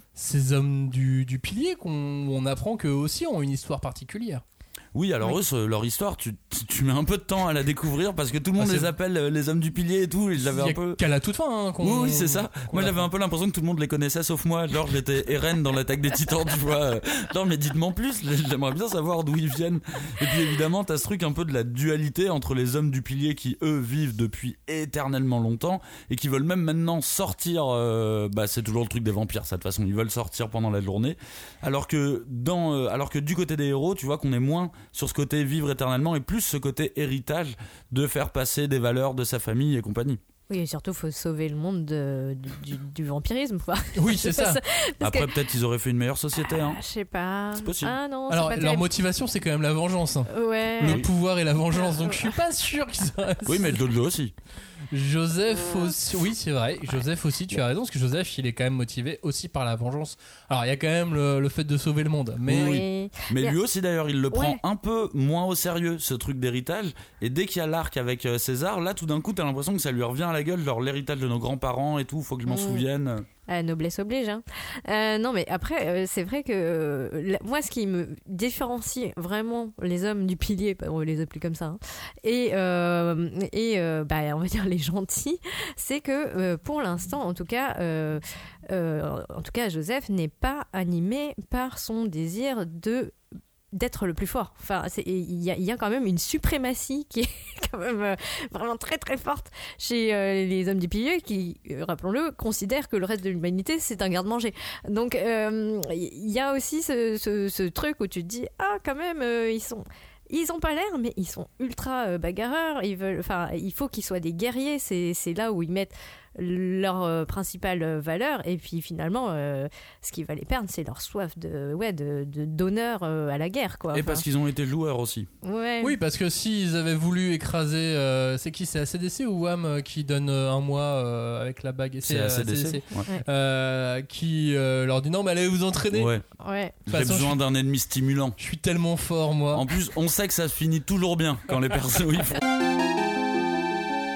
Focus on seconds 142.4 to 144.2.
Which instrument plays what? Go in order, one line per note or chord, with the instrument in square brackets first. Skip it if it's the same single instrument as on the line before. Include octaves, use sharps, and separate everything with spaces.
[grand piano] C4 [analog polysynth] F5 G5
[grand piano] F3 [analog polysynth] G5 A5
[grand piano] E4 [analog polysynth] G#5 A#5
[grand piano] G#3 [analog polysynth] G5 A5
[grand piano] C4
F3
E4
G#3
C#4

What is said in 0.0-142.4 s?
ces hommes du, du pilier qu'on on apprend qu'eux aussi ont une histoire particulière. Oui, alors Oui. eux, ce- leur histoire, tu tu, tu mets un peu de temps à la découvrir parce que tout le monde Ah, les appelle euh, les hommes du pilier et tout. Et je l'avais Il y un a peu. qu'à la toute fin hein, qu'on- Oui, oui, c'est ça. Moi, j'avais un peu l'impression que tout le monde les connaissait, sauf moi. Genre, j'étais Eren dans l'attaque des titans, tu vois. Euh, Non, mais dites-moi en plus. J'aimerais bien savoir d'où ils viennent. Et puis, évidemment, t'as ce truc un peu de la dualité entre les hommes du pilier qui, eux, vivent depuis éternellement longtemps et qui veulent même maintenant sortir. euh, bah, c'est toujours le truc des vampires, ça, de toute façon. Ils veulent sortir pendant la journée. Alors que dans, euh, alors que du côté des héros, tu vois qu'on est moins sur ce côté vivre éternellement et plus ce côté héritage de faire passer des valeurs de sa famille et compagnie. Oui, et surtout, faut sauver le monde de- du, vampirisme. quoi. Oui, c'est ça. Après, que- peut-être ils auraient fait une meilleure société. Hein. Ah, je sais pas. C'est possible. Ah non, Alors, pas leur motivation, c'est quand même la vengeance. hein. Ouais. Le pouvoir et la vengeance. Donc, je suis pas sûr qu'ils auraient- Oui, mais Jojo aussi. Joseph aussi. Oui, c'est vrai. Joseph aussi, tu as raison, parce que Joseph, il est quand même motivé aussi par la vengeance. Alors, il y a quand même le, le fait de sauver le monde. Mais Oui. Mais lui aussi, d'ailleurs, il le prend Ouais. un peu moins au sérieux, ce truc d'héritage. Et dès qu'il y a l'arc avec euh, César, là, tout d'un coup, t'as l'impression que ça lui revient à la gueule, genre l'héritage de nos grands-parents et tout, faut que je m'en Mm. souvienne. Ah, noblesse oblige. Hein. Euh, non, mais après, euh, c'est vrai que euh, la- moi, ce qui me différencie vraiment les hommes du pilier, bah, on les appeler comme ça, hein, et, euh, et euh, bah, on va dire les gentils, c'est que euh, pour l'instant, en tout cas, euh, euh, en tout cas, Joseph n'est pas animé par son désir de d'être le plus fort. Enfin, il y a, quand même une suprématie qui est quand même euh, vraiment très très forte chez euh, les hommes du pilier qui, euh, rappelons-le, considèrent que le reste de l'humanité c'est un garde-manger. Donc il y a aussi ce, ce- truc où tu te dis ah quand même ils sont ils ont pas l'air, mais ils sont ultra bagarreurs. Ils veulent, enfin, il faut qu'ils soient des guerriers. C'est là où ils mettent leur euh, principale euh, valeur. Et puis finalement, euh, ce qui va les perdre, c'est leur soif de, ouais, de, de- d'honneur euh, à la guerre, quoi. Et Enfin, parce qu'ils ont été joueurs aussi. ouais. Oui, parce que s'ils avaient voulu écraser. euh, c'est qui C'est ACDC ou WAM euh, qui donne un mois euh, avec la bague? C'est ACDC. Ouais. Euh, qui euh, leur dit non, mais allez vous entraîner. Ouais. Ouais. J'ai besoin d'un ennemi stimulant. Je suis tellement fort, moi. En plus, on sait que ça se finit toujours bien quand les personnes oui, font